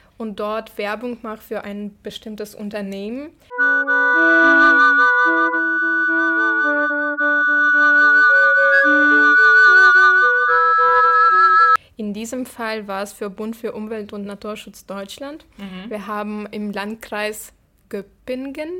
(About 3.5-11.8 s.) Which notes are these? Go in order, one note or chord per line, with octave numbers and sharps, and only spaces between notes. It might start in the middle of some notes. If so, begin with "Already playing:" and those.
Already playing: B4
C#4 D6 F#6
B4 D6 F#6
E4
C#4
B4
B4
E4
E4 D6 F#6
E4
E4
A4
D4
D4
D4 D6 F#6
D4
D4
A4
C#5
C#5
G#6
D4 D6 F#6
A4
A4
F#4
F#4
B4
B4 E6 G#6
B4
B4
F#4
B4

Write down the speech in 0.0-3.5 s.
und dort Werbung mache für ein bestimmtes Unternehmen.